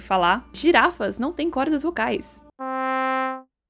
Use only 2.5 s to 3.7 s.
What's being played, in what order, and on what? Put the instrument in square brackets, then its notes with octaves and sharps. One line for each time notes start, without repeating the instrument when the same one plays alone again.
[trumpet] C4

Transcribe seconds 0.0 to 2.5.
falar. Girafas não têm cordas vocais.